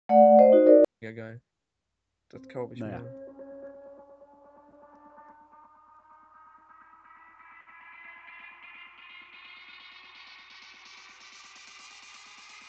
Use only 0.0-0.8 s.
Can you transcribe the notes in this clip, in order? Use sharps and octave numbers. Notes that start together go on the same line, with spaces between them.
A3 D5 F#5
C5 D#5
D#4 F#4
A#4 D5